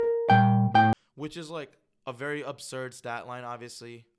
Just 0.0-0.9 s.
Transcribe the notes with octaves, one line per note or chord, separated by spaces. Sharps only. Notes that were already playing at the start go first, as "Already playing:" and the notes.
Already playing: A#4
A#2 G3 G5
A2 G5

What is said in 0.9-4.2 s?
which is like a very absurd stat line, obviously.